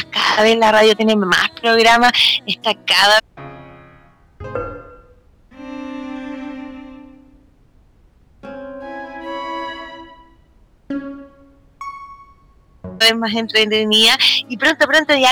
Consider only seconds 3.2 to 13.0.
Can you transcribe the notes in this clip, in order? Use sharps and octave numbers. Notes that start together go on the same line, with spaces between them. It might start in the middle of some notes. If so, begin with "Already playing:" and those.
F2 C#3
F#2 A2 C3 G#4 C5
D1 G2 D4 B4
C4 D4
C4 C#4
E4 G#5
C#5 B5
C#4
C#6
F#2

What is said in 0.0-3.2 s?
Cada vez la radio tiene más programas, está cada